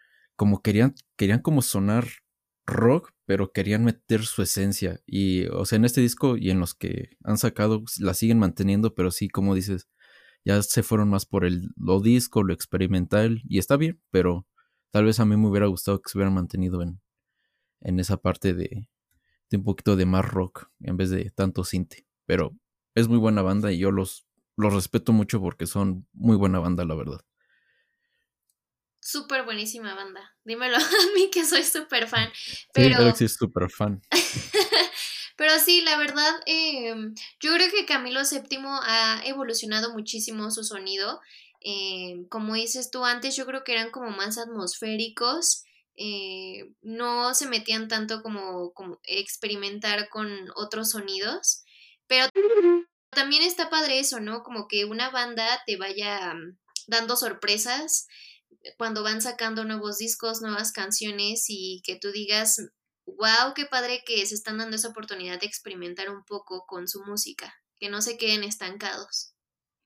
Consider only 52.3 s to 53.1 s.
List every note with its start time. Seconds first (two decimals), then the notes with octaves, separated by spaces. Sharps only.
52.36 G4
52.42 G#4
52.49 A#4
52.55 G#4
52.62 F4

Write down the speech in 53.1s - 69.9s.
también está padre eso, ¿no? Como que una banda te vaya mm, dando sorpresas cuando van sacando nuevos discos, nuevas canciones y que tú digas, wow, qué padre que se están dando esa oportunidad de experimentar un poco con su música, que no se queden estancados.